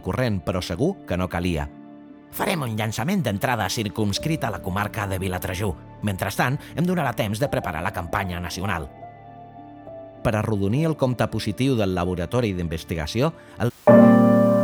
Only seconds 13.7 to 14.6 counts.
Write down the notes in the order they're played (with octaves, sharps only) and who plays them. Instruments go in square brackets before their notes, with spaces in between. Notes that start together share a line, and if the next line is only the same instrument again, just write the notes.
[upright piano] A#2 G3 C4 D5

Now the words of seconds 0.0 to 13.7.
corrent, però segur que no calia. Farem un llançament d'entrada circumscrit a la comarca de Vilatrejú. Mentrestant, em donarà temps de preparar la campanya nacional. Per arrodonir el compte positiu del laboratori d'investigació, el